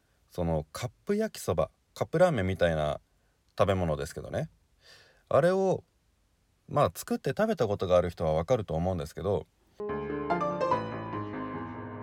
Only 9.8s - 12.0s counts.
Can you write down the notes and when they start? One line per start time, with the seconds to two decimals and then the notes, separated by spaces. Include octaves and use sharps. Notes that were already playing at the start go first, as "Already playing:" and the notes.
Already playing: G#3
9.89 D2
10.10 D3
10.30 F3 F4 F5
10.41 D5 D6
10.51 F3
10.61 C5 C6
10.71 A1 B4 B5
10.92 A1
11.13 G#2
11.33 G#1
11.54 E2
11.74 E1